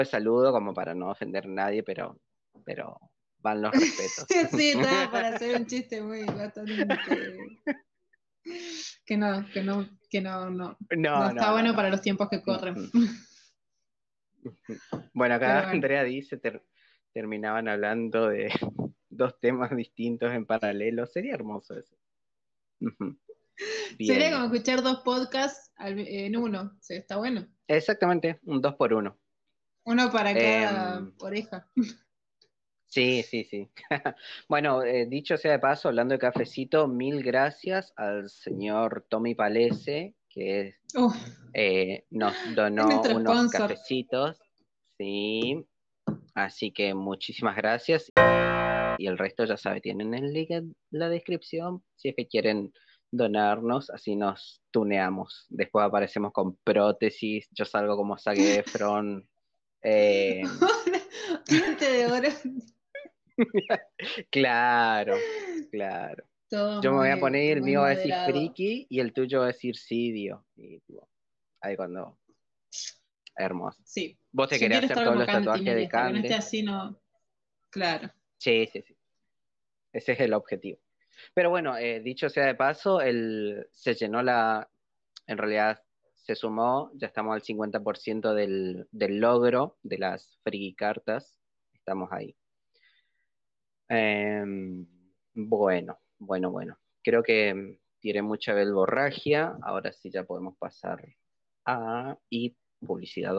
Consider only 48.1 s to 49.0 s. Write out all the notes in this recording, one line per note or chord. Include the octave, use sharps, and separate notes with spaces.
A#1 C5 A#6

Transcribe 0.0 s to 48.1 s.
de saludo como para no ofender a nadie, pero, pero van los respetos. sí, estaba para hacer un chiste muy bastante que no, que no, que no, no. No, está bueno para los tiempos que corren. Bueno, acá Andrea dice, terminaban hablando de dos temas distintos en paralelo. Sería hermoso eso. Sería como escuchar dos podcasts en uno. está bueno. Exactamente, un dos por uno. Uno para cada em, oreja. Sí, sí, sí. bueno, eh, dicho sea de paso, hablando de cafecito, mil gracias al señor Tommy Palese, que Uh, eh, nos donó unos sponsor. cafecitos. Sí. Así que muchísimas gracias.